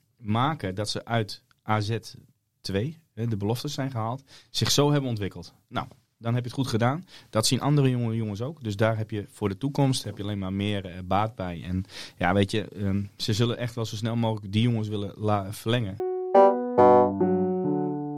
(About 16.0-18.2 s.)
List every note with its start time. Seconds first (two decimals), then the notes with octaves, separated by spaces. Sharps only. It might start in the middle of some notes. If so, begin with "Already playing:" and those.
Already playing: F#4
16.34 G3 B3
16.77 G2 B2
17.20 F#3
17.64 D3